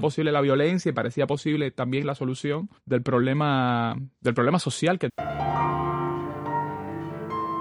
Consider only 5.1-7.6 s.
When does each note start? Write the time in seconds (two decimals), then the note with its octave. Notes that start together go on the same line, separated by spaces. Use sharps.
5.18 D2 F5
5.29 F5
5.40 C3 F3 G5
5.50 A#5
5.56 D6
5.60 D2 C6
5.82 C3 F3
6.03 G2
6.24 D3 G3 D4
6.45 G2 A#5
6.66 D3 G3 D4
6.88 E3
7.09 A3 E4
7.30 E3 C6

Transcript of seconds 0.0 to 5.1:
posible la violencia y parecía posible también la solución del problema, del problema social que